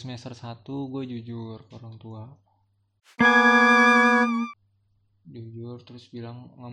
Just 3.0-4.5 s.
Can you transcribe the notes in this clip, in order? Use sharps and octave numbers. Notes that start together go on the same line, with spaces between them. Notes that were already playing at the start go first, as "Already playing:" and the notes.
A#3 B3 G#5 D6 G#6